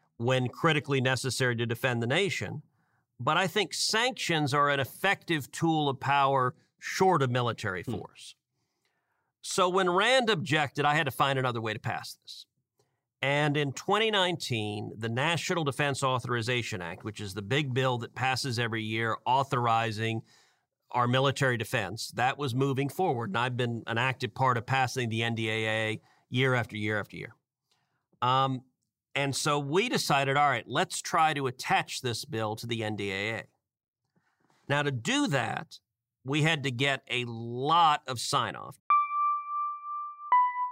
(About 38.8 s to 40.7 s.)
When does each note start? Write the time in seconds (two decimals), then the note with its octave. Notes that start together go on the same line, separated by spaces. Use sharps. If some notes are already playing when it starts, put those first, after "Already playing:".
38.90 D6
40.32 B5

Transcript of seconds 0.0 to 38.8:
when critically necessary to defend the nation. But I think sanctions are an effective tool of power short of military hmm. force. So when Rand objected, I had to find another way to pass this. And in 2019, the National Defense Authorization Act, which is the big bill that passes every year authorizing our military defense, that was moving forward. And I've been an active part of passing the NDAA year after year after year. Um, and so we decided, all right, let's try to attach this bill to the NDAA. Now, to do that, we had to get a lot of sign off.